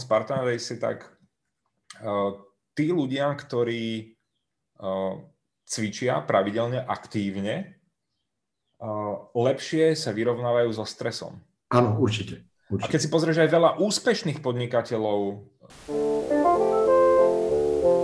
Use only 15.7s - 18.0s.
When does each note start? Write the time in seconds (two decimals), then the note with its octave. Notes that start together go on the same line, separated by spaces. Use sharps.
15.88 D3 A3
16.21 C2
16.29 D4
16.43 F4
16.53 C3 F3 A3 G4
16.71 A4
16.85 F2 C5
17.17 C3 F3 A3
17.49 D2
17.82 C3 F3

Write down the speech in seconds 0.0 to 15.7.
Spartan Race, tak uh, tí ľudia, ktorí uh, cvičia pravidelne, aktívne, lepšie sa vyrovnávajú so stresom. Áno, určite. Určite. A keď si pozrieš aj veľa úspešných podnikateľov, e,